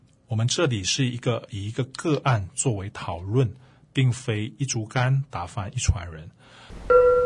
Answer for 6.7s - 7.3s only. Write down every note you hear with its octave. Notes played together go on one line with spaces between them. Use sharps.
B4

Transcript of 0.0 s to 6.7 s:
我们这里是一个以一个个案作为讨论，并非一竹竿打翻一船人。